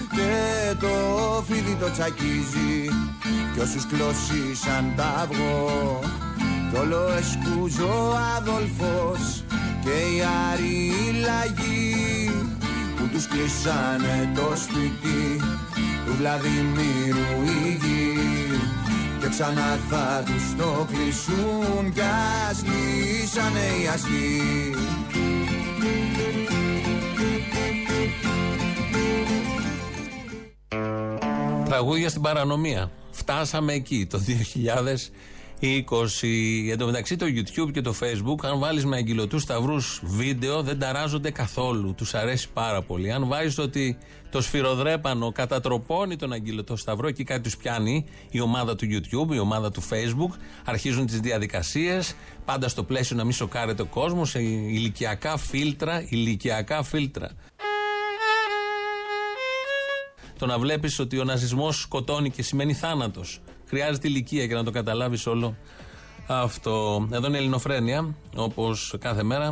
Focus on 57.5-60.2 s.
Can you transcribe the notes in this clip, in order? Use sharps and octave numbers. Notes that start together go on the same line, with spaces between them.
G#4
A4
G#4
G#4
C5
C#5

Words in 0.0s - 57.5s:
Και το φίδι το τσακίζει. Κι όσους κλώσισαν τα αυγό Κι όλο εσκούζω ο Αδόλφος Και οι άροι λαγοί Που τους κλείσανε το σπίτι Του Βλαδιμίρου η γη. Και ξανά θα τους το κλείσουν κι ας λύσανε οι αστεί Τραγούδια στην παρανομία. Φτάσαμε εκεί το 20. Εν τω μεταξύ το YouTube και το Facebook, αν βάλεις με αγγυλωτού σταυρούς βίντεο, δεν ταράζονται καθόλου. Τους αρέσει πάρα πολύ. Αν βάζεις ότι το σφυροδρέπανο κατατροπώνει τον αγγυλωτό σταυρό, εκεί κάτι τους πιάνει η ομάδα του YouTube, η ομάδα του Facebook, αρχίζουν τις διαδικασίες, πάντα στο πλαίσιο να μην σοκάρεται ο κόσμος, ηλικιακά φίλτρα, ηλικιακά φίλτρα.